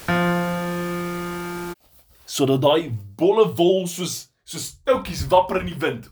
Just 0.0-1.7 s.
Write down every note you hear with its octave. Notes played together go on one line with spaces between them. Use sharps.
F3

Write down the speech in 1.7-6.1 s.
Sodat daai bolle wol soos soos toutjies wapper in die wind.